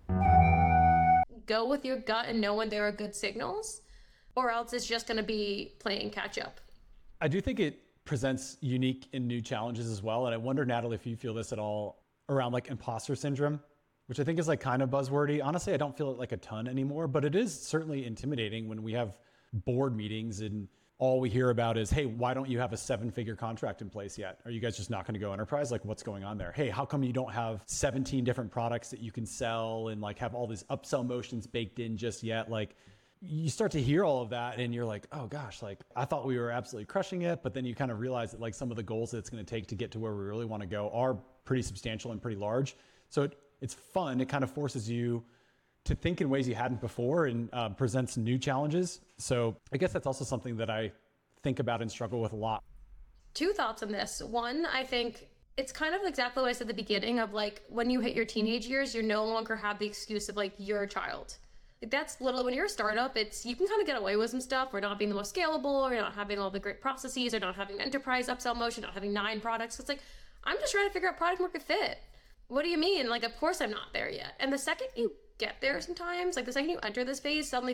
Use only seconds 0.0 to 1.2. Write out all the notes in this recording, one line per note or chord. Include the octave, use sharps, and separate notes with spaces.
F#2
G5
E2 F#5
G5
F#5